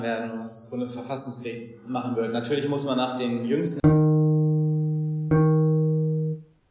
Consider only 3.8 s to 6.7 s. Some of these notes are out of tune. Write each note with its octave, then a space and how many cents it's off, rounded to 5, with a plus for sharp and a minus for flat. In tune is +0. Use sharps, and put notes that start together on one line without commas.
D#3 -15
D#3 +15